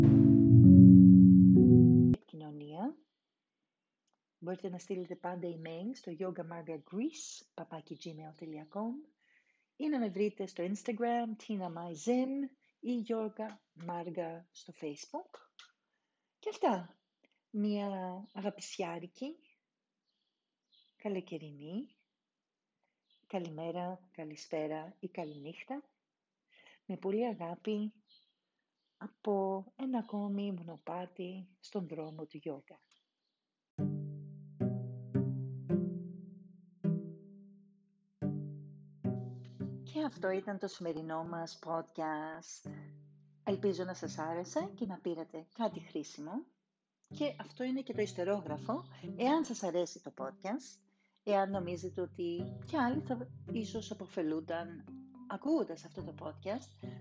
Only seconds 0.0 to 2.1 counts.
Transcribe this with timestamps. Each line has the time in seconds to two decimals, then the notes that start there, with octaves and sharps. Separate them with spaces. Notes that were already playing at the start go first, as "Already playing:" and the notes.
Already playing: C#3 A3 C#4 E4
0.64 F#2 F#3 C#4
1.53 E3 B3 F#4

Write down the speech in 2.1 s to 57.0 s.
επικοινωνία. Μπορείτε να στείλετε πάντα email στο yogamargagreece.gmail.com ή να με βρείτε στο Instagram, Tina My ή Yoga Marga στο Facebook. Και αυτά. Μια αγαπησιάρικη, καλοκαιρινή, καλημέρα, καλησπέρα ή καληνύχτα. Με πολύ αγάπη από ένα ακόμη μονοπάτι στον δρόμο του γιόγκα. Και αυτό ήταν το σημερινό μας podcast. Ελπίζω να σας άρεσε και να πήρατε κάτι χρήσιμο. Και αυτό είναι και το ιστερόγραφο. Εάν σας αρέσει το podcast, εάν νομίζετε ότι κι άλλοι θα ίσως αποφελούνταν ακούγοντας αυτό το podcast,